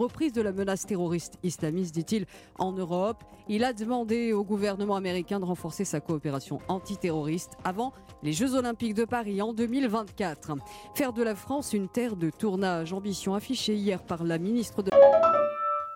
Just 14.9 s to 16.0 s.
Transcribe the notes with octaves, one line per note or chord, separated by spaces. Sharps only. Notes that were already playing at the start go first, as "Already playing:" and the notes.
C#5
G#5
E5
E6
D5